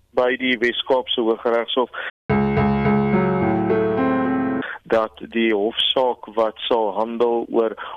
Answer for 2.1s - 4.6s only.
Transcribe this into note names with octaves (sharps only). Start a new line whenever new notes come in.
C#2
C#2
C#2
F#3
A2
A3
C4
C4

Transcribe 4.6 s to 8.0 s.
dat die hofsaak wat sal handel oor